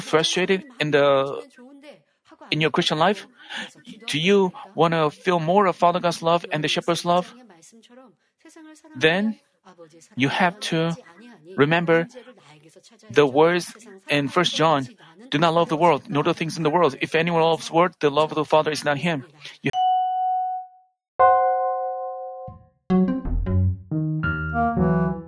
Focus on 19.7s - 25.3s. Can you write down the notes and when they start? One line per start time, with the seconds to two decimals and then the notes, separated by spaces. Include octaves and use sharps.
19.73 F#5
21.19 C5 F#5 C6
22.90 F#3
23.08 C4
23.25 E1
23.46 F#2
23.91 D#3
24.23 D#2 F6
24.52 A#3
24.76 D2 E3 F#3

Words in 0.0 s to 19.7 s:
frustrated in the in your Christian life? Do you want to feel more of Father God's love and the shepherd's love? Then you have to remember the words in 1 John do not love the world, nor the things in the world. If anyone loves the world, the love of the Father is not him. You